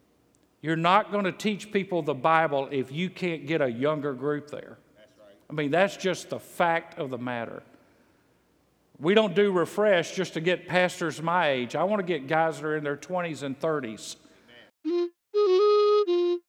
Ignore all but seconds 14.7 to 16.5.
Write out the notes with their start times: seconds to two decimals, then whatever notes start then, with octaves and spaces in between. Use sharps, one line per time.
14.85 D#4
14.90 F4
15.34 G#4
15.47 F#4
15.59 G#4
16.07 F4